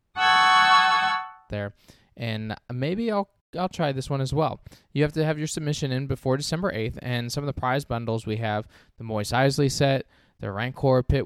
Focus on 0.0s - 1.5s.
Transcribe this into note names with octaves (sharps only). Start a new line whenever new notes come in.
F#5 A5 C#6 D#6 E6 G#6